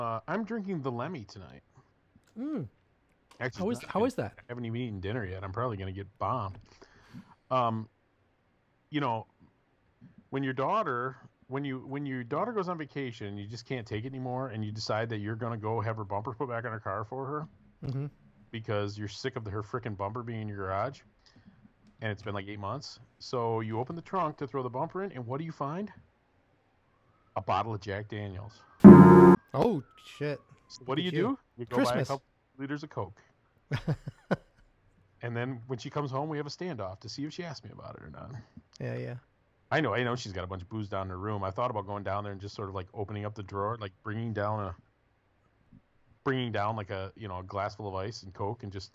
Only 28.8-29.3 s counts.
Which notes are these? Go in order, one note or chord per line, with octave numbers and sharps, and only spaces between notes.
F#2 D3 F3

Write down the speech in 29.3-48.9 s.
Oh shit! So what do you you. do? You go buy a Christmas. couple liters of Coke. and then when she comes home, we have a standoff to see if she asks me about it or not. Yeah, yeah. I know, I know she's got a bunch of booze down in her room. I thought about going down there and just sort of like opening up the drawer, like bringing down a, bringing down like a you know a glass full of ice and Coke, and just